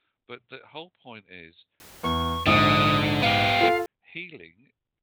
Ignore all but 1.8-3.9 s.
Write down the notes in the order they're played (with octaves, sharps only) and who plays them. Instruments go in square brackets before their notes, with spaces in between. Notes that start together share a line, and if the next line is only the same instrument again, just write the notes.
[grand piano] E2 [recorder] C#6
[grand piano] A#1 G#2 [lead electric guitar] D3 [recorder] D#6
[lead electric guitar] B3 G4 [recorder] F5
[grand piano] F4 A4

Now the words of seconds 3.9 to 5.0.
healing,